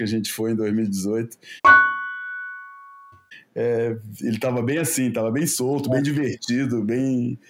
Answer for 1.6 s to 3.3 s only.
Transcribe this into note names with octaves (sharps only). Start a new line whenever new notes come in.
C#6 F#6